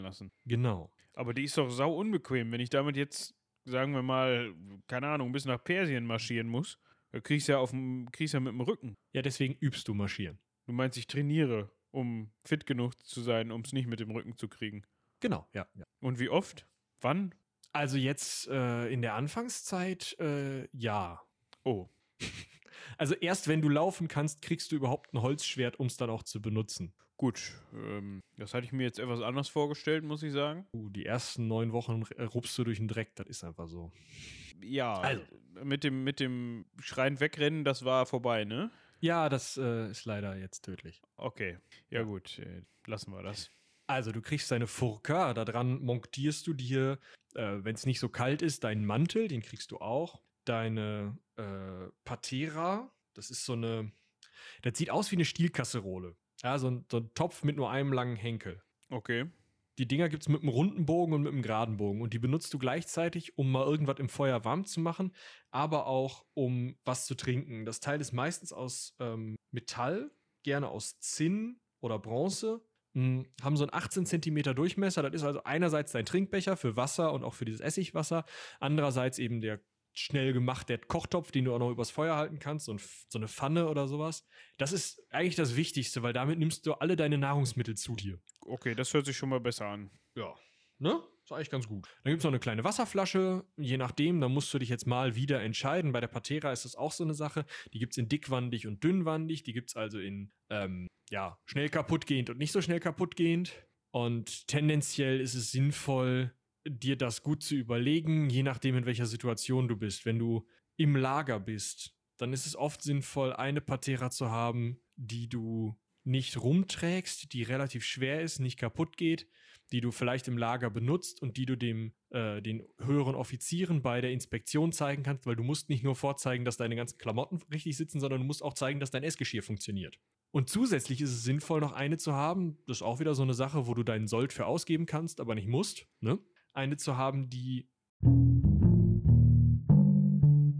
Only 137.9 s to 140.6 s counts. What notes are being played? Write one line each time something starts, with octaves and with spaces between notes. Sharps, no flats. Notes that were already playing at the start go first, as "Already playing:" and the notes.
E1 B2 C#4
D2 G2
G1 A2 C3 F3
D#2 A#2
D3 G3 G#3
D3